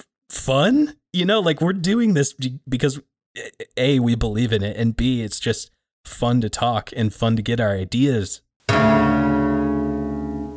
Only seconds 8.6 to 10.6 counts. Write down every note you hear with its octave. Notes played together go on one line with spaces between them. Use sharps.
D2 C#3